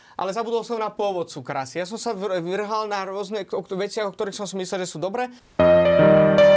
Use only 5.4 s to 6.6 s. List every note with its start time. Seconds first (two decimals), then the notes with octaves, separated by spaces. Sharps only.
5.59 F2 D#5
5.85 D5
5.99 D#3 G3
6.38 D5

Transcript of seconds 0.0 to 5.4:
ale zabudol som na pôvodcu krásy. Ja som sa vrhal na rôzne veciach, o ktorých som si myslel, že sú dobré,